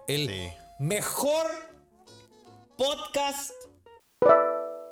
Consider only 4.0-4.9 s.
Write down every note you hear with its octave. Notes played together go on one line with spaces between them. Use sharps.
B4 D5 E5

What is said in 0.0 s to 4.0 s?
El Sí. mejor podcast